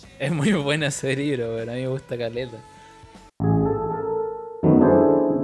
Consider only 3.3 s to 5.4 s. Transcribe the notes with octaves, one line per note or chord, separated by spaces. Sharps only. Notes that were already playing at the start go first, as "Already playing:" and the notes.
A1 G#4
A4
A4 A#4
F#2 D#3 F#3 A3 B3
C#4 D4 E4 G#4 A4 C5